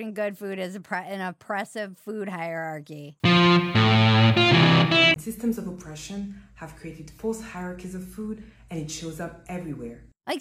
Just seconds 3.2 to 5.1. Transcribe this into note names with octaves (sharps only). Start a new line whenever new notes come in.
F3
A2
F4
C3 E3
E4